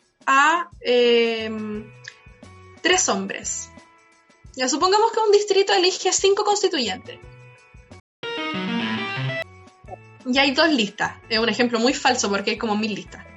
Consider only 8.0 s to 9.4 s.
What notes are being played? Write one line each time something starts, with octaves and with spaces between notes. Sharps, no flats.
A#4
D#4
F#3
A#3
A2
G4
C3
E5